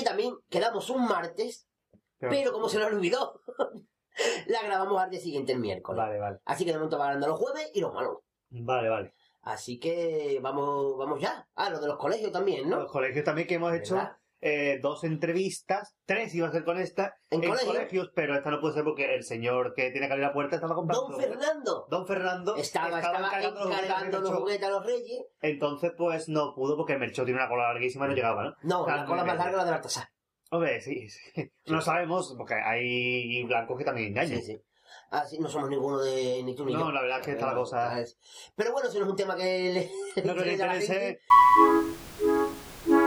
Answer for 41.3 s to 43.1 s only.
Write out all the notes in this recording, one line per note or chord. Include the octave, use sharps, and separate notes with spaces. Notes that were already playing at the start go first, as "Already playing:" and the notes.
Already playing: B5 C#6
C#4 E4 G#4
C#4 E4 G#4
C#4 E4 G#4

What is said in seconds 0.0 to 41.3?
también quedamos un martes, pero- pero como se nos olvidó, la grabamos al día siguiente el miércoles. Vale, vale. Así que de momento va ganando los jueves y los malos. Vale, vale. Así que vamos, vamos ya. Ah, lo de los colegios también, ¿no? Los colegios también que hemos hecho eh, dos entrevistas, tres iba a ser con esta, ¿En en, colegio? colegios, pero esta no puede ser porque el señor que tiene que abrir la puerta estaba comprando. Don Fernando Don Fernando estaba, estaba encargando encargando los juguetes a los reyes. Entonces, pues no pudo porque el Merchó tiene una cola larguísima y no llegaba, ¿no? No, Claro, la cola más larga la de Baltasar. Hombre, sí, sí. No sabemos, porque hay blancos que también engañan. Sí, sí. Así no somos ninguno de ni tú ni No, yo. la verdad es que está la cosa- ¿sabes? Pero bueno, si no es un tema que le, No que interese